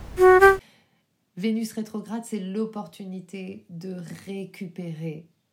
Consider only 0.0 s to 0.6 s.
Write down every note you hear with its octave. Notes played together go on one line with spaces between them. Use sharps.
F#4
G4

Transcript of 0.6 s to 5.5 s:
Vénus rétrograde, c'est l'opportunité de récupérer